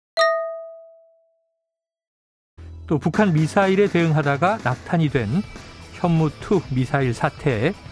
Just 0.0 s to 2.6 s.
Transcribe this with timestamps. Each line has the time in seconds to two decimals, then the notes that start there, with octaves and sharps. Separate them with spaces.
0.17 E5 D#6 A#6